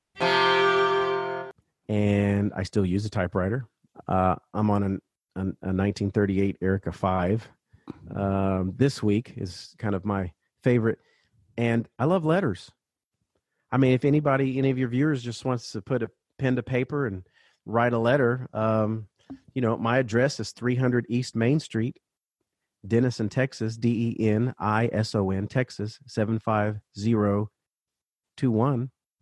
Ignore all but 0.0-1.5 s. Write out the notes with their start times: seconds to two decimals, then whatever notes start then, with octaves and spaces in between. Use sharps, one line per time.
0.20 C3 F3 G4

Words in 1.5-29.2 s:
and I still use a typewriter. Uh, I'm on an, a 1938 Erika Five. Um, this week is kind of my favorite, and I love letters. I mean, if anybody, any of your viewers, just wants to put a pen to paper and write a letter, um, you know, my address is 300 East Main Street, Denison, Texas, D E N I S O N, Texas, 75021.